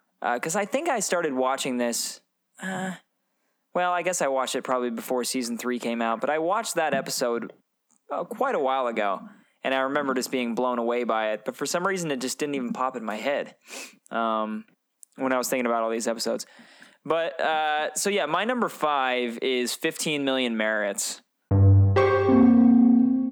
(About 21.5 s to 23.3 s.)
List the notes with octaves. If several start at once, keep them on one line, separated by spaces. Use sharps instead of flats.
G2
G4 C5 C#6
A#3 C4